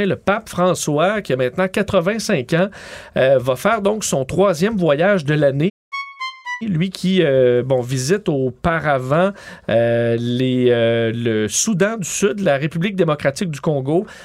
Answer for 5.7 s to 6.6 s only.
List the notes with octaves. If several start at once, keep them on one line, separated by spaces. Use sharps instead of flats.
C#6
C6
B5